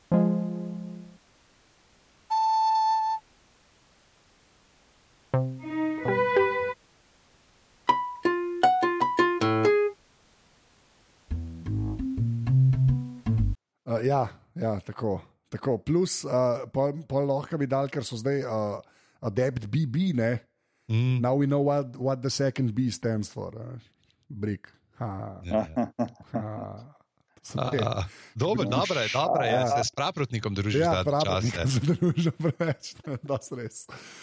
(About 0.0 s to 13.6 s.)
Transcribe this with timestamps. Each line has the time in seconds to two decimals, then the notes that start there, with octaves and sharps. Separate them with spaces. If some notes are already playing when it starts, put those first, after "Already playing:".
0.12 F3 G#3
2.30 A5
5.34 C3
5.64 D#4
6.05 B2 G3 B4
6.36 G4
7.89 B5
8.25 F4
8.63 F#5
8.83 F4
9.01 B5
9.19 F4
9.41 A2
9.65 G#4
11.31 E2
11.66 G#1
11.99 C4
12.17 A#2
12.47 C3
12.73 C3
12.88 B3
13.26 A2
13.38 G1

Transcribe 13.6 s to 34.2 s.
Uh, ja, ja, tako. tako. Plus, uh, pol, pol lahko bi dal, ker so zdaj uh, adept BB, ne. Mm, Now we know what, what the second B stands for. Uh, Brick. Ha, ja, ja. ha. Te- A, Dobro, dobro je, dobro je, Ja. se s praprotnikom družiš Ja, nisem se družil preveč, da se res.